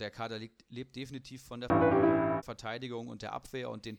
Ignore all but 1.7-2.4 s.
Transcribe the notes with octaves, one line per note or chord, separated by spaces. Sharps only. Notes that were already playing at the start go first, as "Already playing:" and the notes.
Already playing: A1 G2 E3
B4
G4
E4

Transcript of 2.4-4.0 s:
Verteidigung und der Abwehr und den